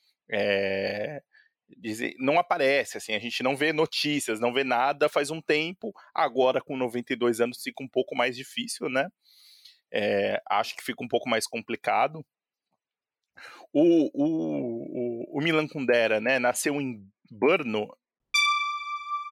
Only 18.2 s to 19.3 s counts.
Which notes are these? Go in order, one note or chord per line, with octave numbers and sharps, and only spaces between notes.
D6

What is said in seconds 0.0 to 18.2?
É, não aparece, assim, a gente não vê notícias, não vê nada faz um tempo, agora com 92 anos fica um pouco mais difícil, né? É, acho que fica um pouco mais complicado. O, o, o, o Milan Kundera, né, nasceu em Brno,